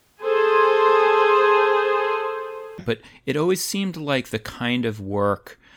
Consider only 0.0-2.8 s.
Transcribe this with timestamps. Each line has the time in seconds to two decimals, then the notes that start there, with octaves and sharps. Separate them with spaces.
0.22 G#4 A4 C5 G#5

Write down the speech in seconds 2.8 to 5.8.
that. But it always seemed like the kind of work